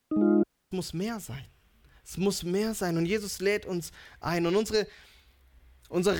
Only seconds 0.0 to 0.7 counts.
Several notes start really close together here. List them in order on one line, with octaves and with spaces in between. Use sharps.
D#4 G#3 F4